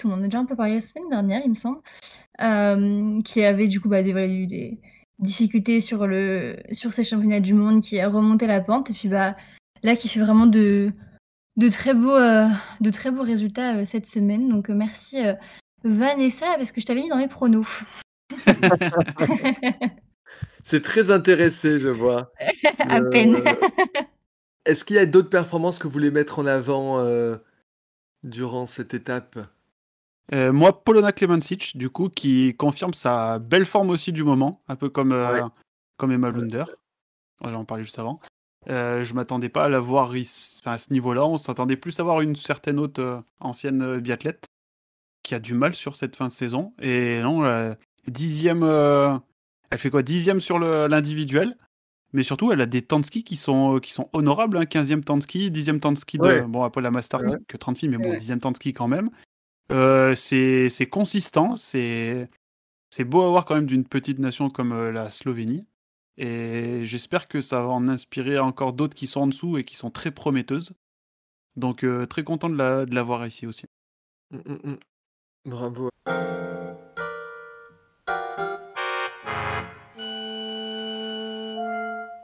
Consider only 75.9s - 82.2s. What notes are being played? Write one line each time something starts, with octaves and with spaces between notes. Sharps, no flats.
F2 D#3 E3 D#4 A#4 C6
A#4 B4 D5 B5
F4 F#4 A#4 B4 D5 G5
G3 F4
F#4 A#4 C5 D5 G5 G#5
F2 A2 C#3 G#4
A3 G5 F#6
F5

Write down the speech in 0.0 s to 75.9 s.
On en a déjà un peu parlé la semaine dernière, il me semble. qui avait du coup bah, des, des, difficultés sur, ces championnats du monde, qui a remonté la pente. Et puis bah, là, qui fait vraiment de, très, beaux, euh, de très beaux résultats euh, cette semaine. Donc euh, merci Vanessa, parce que je t'avais mis dans mes pronos. C'est très intéressé, je vois. à peine. Est-ce qu'il y a d'autres performances que vous voulez mettre en avant durant cette étape? Euh, moi, Polona Klemencic, du coup, qui confirme sa belle forme aussi du moment, un peu comme, euh, comme Emma Lunder. On en parlait juste avant. Euh, je m'attendais pas à la voir à ce niveau-là. On s'attendait plus à voir une certaine autre ancienne biathlète qui a du mal sur cette fin de saison. Et non, dixième, elle fait quoi Dixième sur l'individuel. Mais surtout, elle a des temps de ski qui sont, qui sont honorables. Hein. 15e temps de ski, 10e temps de ski. De, Bon, après la Master, que 30 filles, mais bon, 10e temps de ski quand même. Euh, c'est consistant, c'est beau à voir quand même d'une petite nation comme euh, la Slovénie. Et j'espère que ça va en inspirer encore d'autres qui sont en dessous et qui sont très prometteuses. Donc euh, très content de la, de voir ici aussi. Mmh, mmh, mmh. Bravo